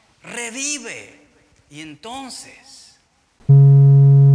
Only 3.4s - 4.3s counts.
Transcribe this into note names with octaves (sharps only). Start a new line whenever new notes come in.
C#3